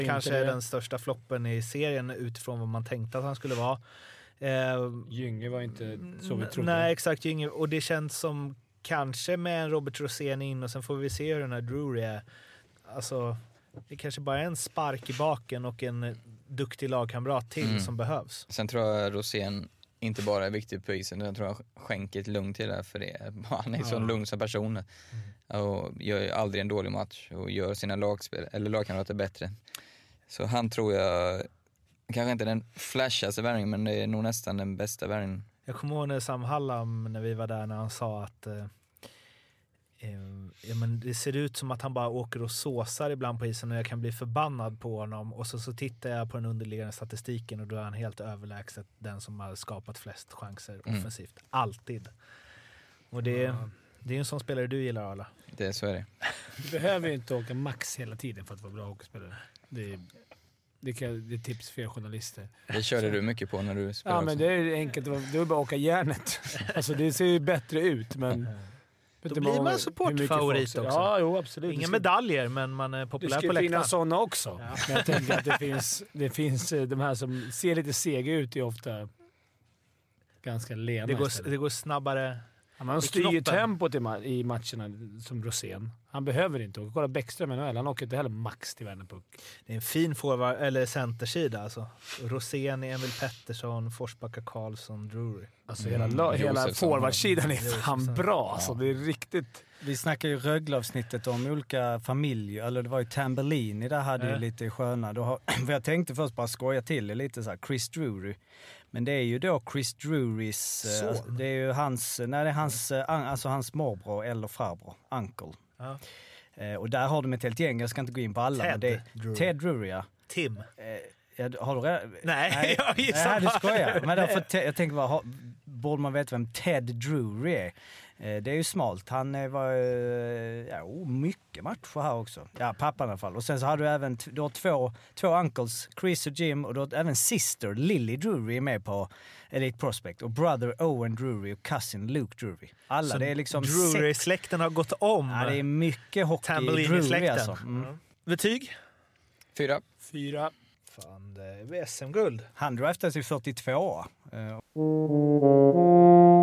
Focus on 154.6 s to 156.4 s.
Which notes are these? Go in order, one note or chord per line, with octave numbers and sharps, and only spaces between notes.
D#3
D3
C#3
F3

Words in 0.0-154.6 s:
inte kanske det. den största floppen i serien utifrån vad man tänkte att han skulle vara. Eh, Gynge var inte så vi trodde. Nej, exakt. Gynge. Och det känns som kanske med en Robert Rosén in och sen får vi se hur den här Drury är. Alltså, det kanske bara är en spark i baken och en duktig lagkamrat till Mm. som behövs. Sen tror jag Rosén inte bara är viktig på isen, utan jag tror jag skänker ett lugn till det för det. Han är en sån Ja. lugn som person och gör aldrig en dålig match och gör sina lagspel, eller lagkamrater bättre. Så han tror jag, kanske inte den flashigaste värvningen, men det är nog nästan den bästa värvningen. Jag kommer ihåg när Sam Hallam, när vi var där, när han sa att eh, ja, men det ser ut som att han bara åker och såsar ibland på isen och jag kan bli förbannad på honom. Och så, så tittar jag på den underliggande statistiken och då är han helt överlägset den som har skapat flest chanser Mm. offensivt. Alltid. Och det, det är en sån spelare du gillar Arla. Det, så är det. Du behöver ju inte åka max hela tiden för att vara bra hockeyspelare. Det är, det, kan, det är tips för er journalister. Det körde du mycket på när du spelade Ja, men också. det är enkelt. Det är bara att åka järnet. Alltså det ser ju bättre ut, men... Då blir man supportfavorit också. Ja, jo absolut. Inga Det medaljer, men man är Det populär på läktaren. finnas sådana också. Men jag tänker att det finns, det finns eh, de här som ser lite sega ut är ofta ganska lena Det går, det går snabbare. I styr ju tempot i, ma- i matcherna som Rosén. Han behöver inte åka. Kolla Bäckström i NHL. Han åker inte heller max till Värnamo Det är en fin forward, eller centersida alltså. Rosén, Emil Pettersson, Forsbacka Karlsson, Drury. Alltså hela, la- hela Josefsson. forwardsidan är Josefsson. fan bra. Alltså, det är riktigt... Vi snackade ju Rögle-avsnittet om olika familjer, eller det var ju Tambellini där hade ju Ja. lite sköna. Då har, jag tänkte först bara skoja till det lite så här, Chris Drury. Men det är ju då Chris Drurys... eh, Son? alltså, det är ju hans, nej det är hans, eh, alltså hans morbror eller farbror, uncle. Ja. Eh, och där har de ett helt gäng, jag ska inte gå in på alla. Ted men det är, Drury. Ted Drury ja. Tim. Ja, har du redan? Nej, jag gissar Nej, du skojar. Men därför, jag tänker bara, borde man veta vem Ted Drury är? Eh, det är ju smalt. Han eh, var, eh, ja, oh, mycket matcher här också. Ja, pappan i alla fall. Och sen så hade du även, du har två, två uncles, Chris och Jim, och du har även sister Lily Drury är med på Elite Prospect. Och brother Owen Drury och cousin Luke Drury. Alla, Så det är liksom. Drury-släkten har gått om Ja, det är mycket hockey i Drury Tambellini-släkten. alltså. Mm. Betyg? Fyra. Fyra. Fan, det är SM-guld. Han draftades ju 42 eh,